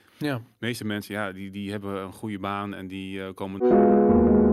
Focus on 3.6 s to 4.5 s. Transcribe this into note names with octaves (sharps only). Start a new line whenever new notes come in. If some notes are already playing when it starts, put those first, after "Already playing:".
Already playing: B3 F#4
G#3 F4
G#3
D#2
G#3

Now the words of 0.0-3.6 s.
Ja, De meeste mensen, ja, die, die hebben een goede baan en die eh, komen